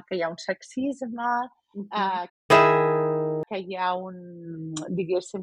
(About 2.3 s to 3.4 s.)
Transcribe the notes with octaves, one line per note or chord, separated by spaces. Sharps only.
D#3 E4 G#4 E5